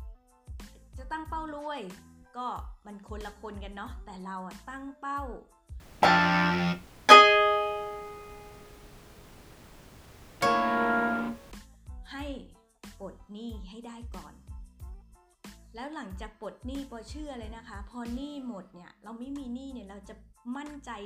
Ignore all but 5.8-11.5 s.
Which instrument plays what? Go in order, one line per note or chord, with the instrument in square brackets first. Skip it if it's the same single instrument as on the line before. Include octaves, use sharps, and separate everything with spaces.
[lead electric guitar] F2 [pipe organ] C4 D4 [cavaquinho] E5 F5 A5 [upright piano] G5
[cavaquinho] G#4 D#5 G#5
[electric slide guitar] D3 A#3 A5 [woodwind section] A3 E4 A#4 [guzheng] C#5 [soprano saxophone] F5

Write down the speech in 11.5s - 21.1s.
ให้ปลดหนี้ให้ได้ก่อนแล้วหลังจากปลดหนี้ปอเชื่อเลยนะคะ พอหนี้หมดเนี่ยเราไม่มีหนี้เนี่ยเราจะมั่นใจ